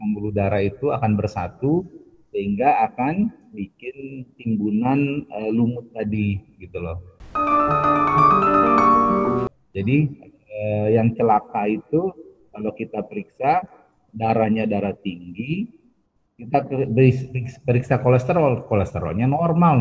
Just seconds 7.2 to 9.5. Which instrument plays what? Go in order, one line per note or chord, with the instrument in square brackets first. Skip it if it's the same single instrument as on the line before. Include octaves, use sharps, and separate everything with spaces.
[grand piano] D4 D#6
D6
D4
E6
D3 D#6
D4 D#6
D6
D4
C#6
D3 D6
G3 D#6
E6
D4
D#6
A#3 D6
A#3 C#6
A#3
G3
B2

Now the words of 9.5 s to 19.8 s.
Jadi eh, yang celaka itu kalau kita periksa darahnya darah tinggi kita periksa kolesterol kolesterolnya normal